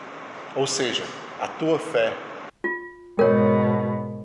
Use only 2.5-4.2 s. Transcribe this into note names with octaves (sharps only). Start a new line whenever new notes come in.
F4
G#2 B2 A#4 C#5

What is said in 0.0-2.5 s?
Ou seja, a tua fé